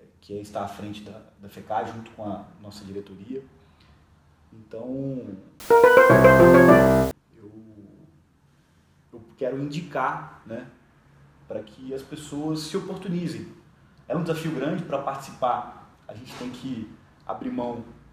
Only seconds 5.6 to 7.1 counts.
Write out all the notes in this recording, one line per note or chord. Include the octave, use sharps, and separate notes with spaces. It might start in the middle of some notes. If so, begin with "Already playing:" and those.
A#4
B4
C5
C2 C#5
C5
C3 F3 C5
C#5
C2 D5